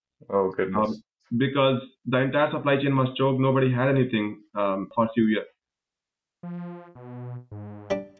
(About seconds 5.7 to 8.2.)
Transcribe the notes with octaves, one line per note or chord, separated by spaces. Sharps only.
F3
B2
G#2
G3 D4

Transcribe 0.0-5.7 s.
Oh, goodness. Um, because the entire supply chain was choked, nobody had anything um, for a few years.